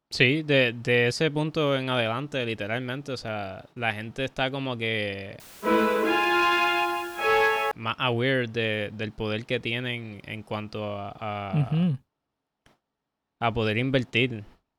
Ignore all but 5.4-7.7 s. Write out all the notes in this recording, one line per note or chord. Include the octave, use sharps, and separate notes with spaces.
G#3 A3 E4 B4
F4 F5 G#5
A4 C#5 E5 G#5